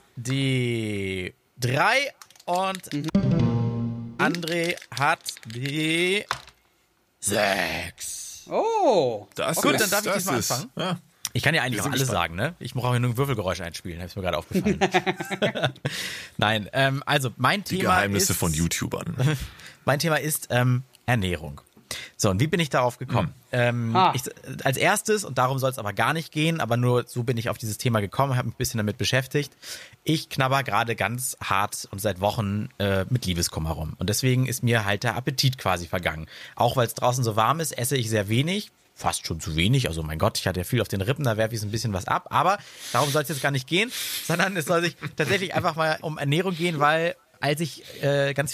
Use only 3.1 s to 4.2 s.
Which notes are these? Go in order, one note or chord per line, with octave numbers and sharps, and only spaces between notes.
G3
C3
E3
A#2